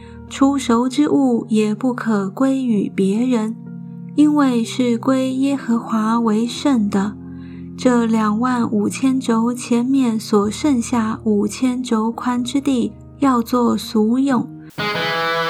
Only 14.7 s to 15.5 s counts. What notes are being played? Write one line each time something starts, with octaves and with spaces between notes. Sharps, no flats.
G#3
E3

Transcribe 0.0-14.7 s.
出熟之物也不可归与别人，因为是归耶和华为圣的。这两万五千轴前面所剩下五千轴宽之地，要做俗用，